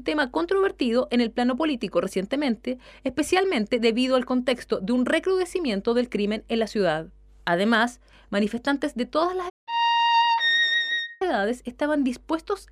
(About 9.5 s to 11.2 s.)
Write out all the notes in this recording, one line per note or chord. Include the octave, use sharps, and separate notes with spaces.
A#5
A#6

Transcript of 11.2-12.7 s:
edades estaban dispuestos